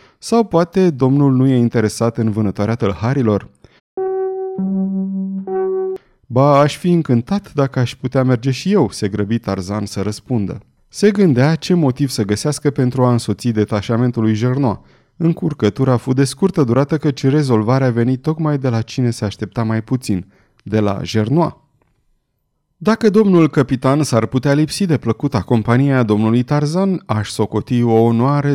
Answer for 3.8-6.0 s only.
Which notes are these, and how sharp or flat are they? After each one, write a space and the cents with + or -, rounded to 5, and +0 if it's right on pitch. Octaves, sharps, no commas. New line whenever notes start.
F#4 +45
G3 -35
F#4 +40